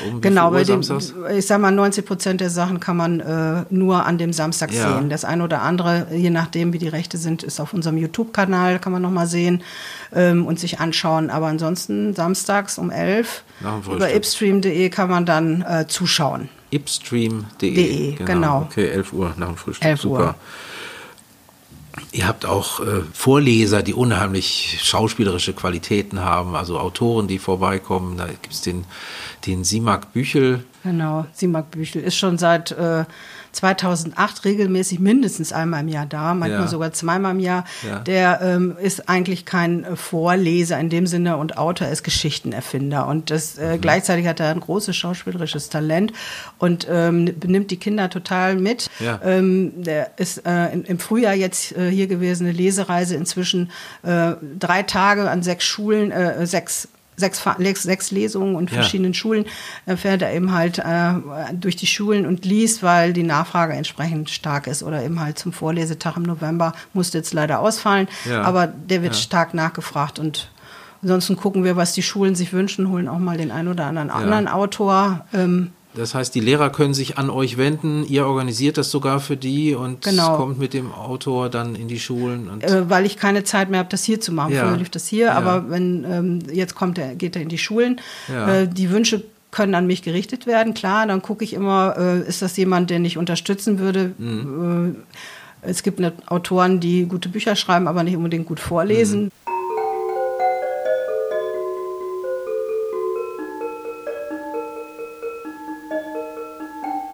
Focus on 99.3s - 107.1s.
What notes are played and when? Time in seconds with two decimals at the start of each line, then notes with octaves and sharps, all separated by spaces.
99.47 F#4 A#5
99.70 A4
99.77 G5
99.93 F#4
100.09 G5
100.16 C5
100.39 C5 F#5
100.62 C5 D5
100.85 C5 D#5
101.08 A4
101.31 F#4 D#5
101.54 F#4
101.77 F#4
102.01 F#4
102.24 C5
102.47 A4
102.69 A4
102.93 F#4
103.16 A#4
103.39 D#4
103.61 A#4
103.85 A#4
104.07 A#4 D5
104.30 D#4
104.54 A#4
104.76 A#4
104.99 A#4
105.22 A#4
105.45 D#4
105.68 D#4
105.91 D#4 D#5
106.15 A#4
106.37 A#4
106.60 D#4
106.83 D4 G5